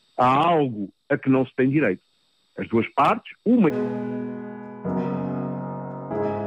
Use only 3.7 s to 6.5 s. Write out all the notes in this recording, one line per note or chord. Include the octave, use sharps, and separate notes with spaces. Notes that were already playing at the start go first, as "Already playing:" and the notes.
Already playing: B2 G#3 B3
F#1 F#2 F#3 B3
G#2 G#3 E4 G#4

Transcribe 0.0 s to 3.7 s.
há algo a que não se tem direito. As duas partes, uma